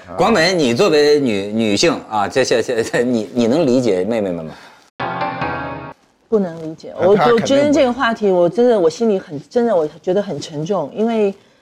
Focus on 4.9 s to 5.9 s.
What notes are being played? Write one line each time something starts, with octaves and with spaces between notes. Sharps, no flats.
C3 F3 B3 C#4
C4 D4
E2 C#4 D#4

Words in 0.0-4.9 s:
啊广美，你作为女女性啊，这这这这，你你能理解妹妹们吗？